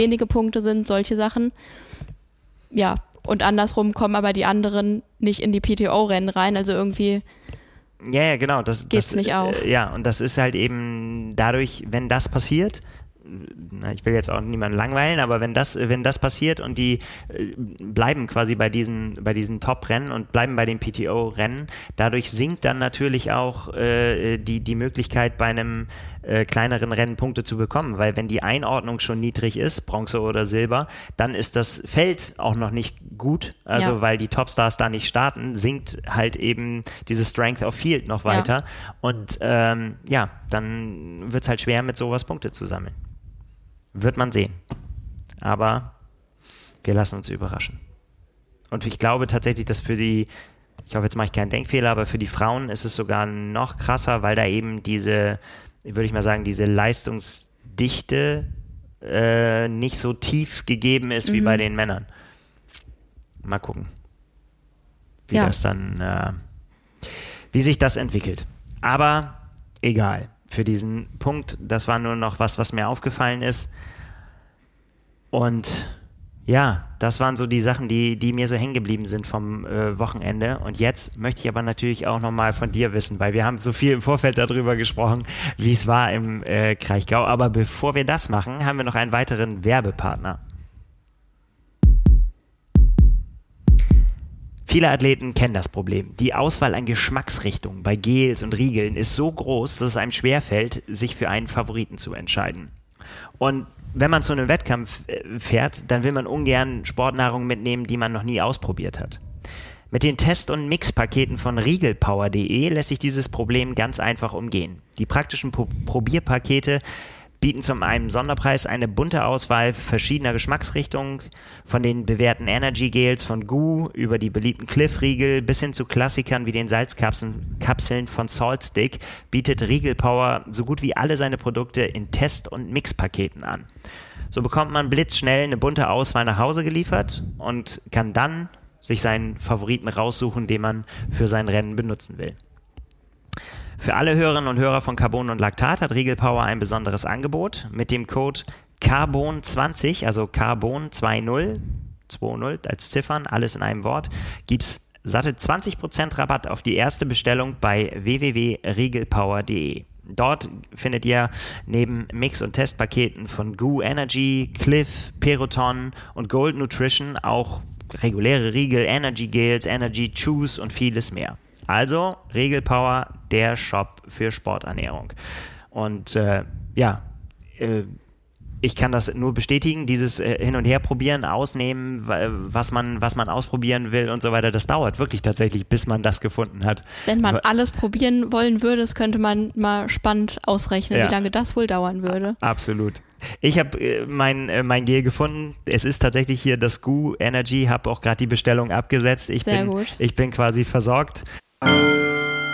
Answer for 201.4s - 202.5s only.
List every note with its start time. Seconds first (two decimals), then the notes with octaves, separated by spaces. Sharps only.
201.62 C3
201.66 D3 F6 C7 G7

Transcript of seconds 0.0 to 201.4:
wenige Punkte sind, solche Sachen. Ja, und andersrum kommen aber die anderen nicht in die PTO-Rennen rein, also irgendwie. Ja, ja, genau. Das, geht's das, nicht auf. Äh, ja, und das ist halt eben dadurch, wenn das passiert, na, ich will jetzt auch niemanden langweilen, aber wenn das, wenn das passiert und die äh, bleiben quasi bei diesen, bei diesen Top-Rennen und bleiben bei den PTO-Rennen, dadurch sinkt dann natürlich auch äh, die, die Möglichkeit, bei einem äh, kleineren Rennen Punkte zu bekommen, weil wenn die Einordnung schon niedrig ist, Bronze oder Silber, dann ist das Feld auch noch nicht gut, also ja. weil die Topstars da nicht starten, sinkt halt eben diese Strength of Field noch weiter ja. und ähm, ja, dann wird es halt schwer, mit sowas Punkte zu sammeln. Wird man sehen. Aber wir lassen uns überraschen. und ich glaube tatsächlich, dass für die, ich hoffe, jetzt mache ich keinen Denkfehler, aber für die Frauen ist es sogar noch krasser, weil da eben diese, würde ich mal sagen, diese Leistungsdichte äh, nicht so tief gegeben ist mhm. wie bei den Männern. Mal gucken, wie ja. das dann, äh, wie sich das entwickelt. Aber egal. Für diesen Punkt, das war nur noch was, was mir aufgefallen ist. Und ja, das waren so die Sachen, die, die mir so hängen geblieben sind vom äh, Wochenende. Und jetzt möchte ich aber natürlich auch nochmal von dir wissen, weil wir haben so viel im Vorfeld darüber gesprochen, wie es war im äh, Kraichgau. Aber bevor wir das machen, haben wir noch einen weiteren Werbepartner. Viele Athleten kennen das Problem. Die Auswahl an Geschmacksrichtungen bei Gels und Riegeln ist so groß, dass es einem schwerfällt, sich für einen Favoriten zu entscheiden. Und wenn man zu einem Wettkampf äh, fährt, dann will man ungern Sportnahrung mitnehmen, die man noch nie ausprobiert hat. Mit den Test- und Mixpaketen von riegelpower.de lässt sich dieses Problem ganz einfach umgehen. Die praktischen Pro Probierpakete bieten zum einen Sonderpreis eine bunte Auswahl verschiedener Geschmacksrichtungen, von den bewährten Energy Gels von Goo über die beliebten Cliff-Riegel bis hin zu Klassikern wie den Salzkapseln von Saltstick bietet Riegel Power so gut wie alle seine Produkte in Test- und Mixpaketen an. So bekommt man blitzschnell eine bunte Auswahl nach Hause geliefert und kann dann sich seinen Favoriten raussuchen, den man für sein Rennen benutzen will. Für alle Hörerinnen und Hörer von Carbon und Laktat hat Riegel Power ein besonderes Angebot. Mit dem Code Carbon20, also Carbon 20, 20 als Ziffern, alles in einem Wort, gibt es satte 20% Rabatt auf die erste Bestellung bei www.riegelpower.de. Dort findet ihr neben Mix- und Testpaketen von Goo Energy, Cliff, Peroton und Gold Nutrition auch reguläre Riegel, Energy Gels, Energy Chews und vieles mehr. Also Regelpower, der Shop für Sporternährung. Und äh, ja, äh, ich kann das nur bestätigen, dieses äh, Hin- und Her probieren, ausnehmen, was man, was man ausprobieren will und so weiter, das dauert wirklich tatsächlich, bis man das gefunden hat. Wenn man alles probieren wollen würde, das könnte man mal spannend ausrechnen, ja. wie lange das wohl dauern würde. Absolut. Ich habe äh, mein, äh, mein Gel gefunden. Es ist tatsächlich hier das Goo Energy. Habe auch gerade die Bestellung abgesetzt. Ich Sehr bin, gut. Ich bin quasi versorgt.